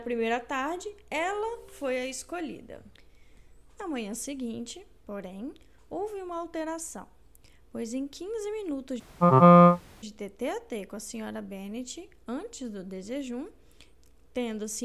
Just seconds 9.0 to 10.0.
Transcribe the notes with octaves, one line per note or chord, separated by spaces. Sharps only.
F3
C3
F3